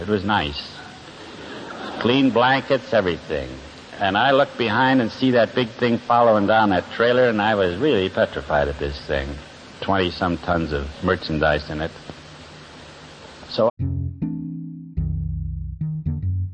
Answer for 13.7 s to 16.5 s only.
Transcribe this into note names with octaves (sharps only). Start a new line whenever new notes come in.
D1 F2 C3 C#4
E3 A3 C4 D4
B1 F2 D#3
D#3
E2 D3 A#3
F#2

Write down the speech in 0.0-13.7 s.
It was nice. Clean blankets, everything. And I looked behind and see that big thing following down that trailer and I was really petrified at this thing. Twenty some tons of merchandise in it. So